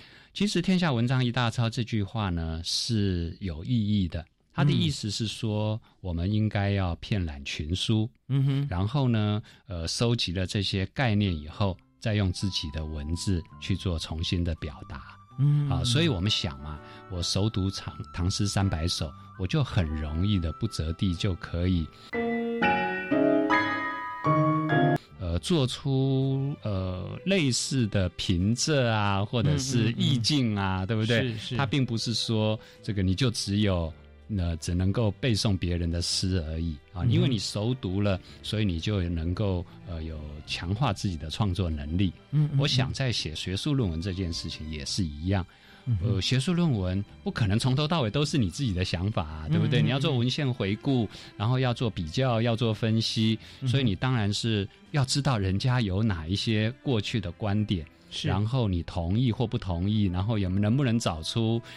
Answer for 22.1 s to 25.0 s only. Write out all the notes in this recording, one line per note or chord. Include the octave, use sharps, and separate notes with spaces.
A#3 B6
F#3 G#5 F#6 A#6 D7 E7
C#4 D#4 G#4 E5
B5 D#6 G#6 A#6 C7
D#3 D#4 C#6
C3 D#3 D4 F4 F5 G#6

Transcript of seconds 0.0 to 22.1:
其实“天下文章一大抄”这句话呢是有意义的，它的意思是说，我们应该要遍览群书，嗯哼，然后呢，呃，收集了这些概念以后，再用自己的文字去做重新的表达。嗯。啊，所以我们想嘛，我熟读唐唐诗三百首，我就很容易的不择地就可以，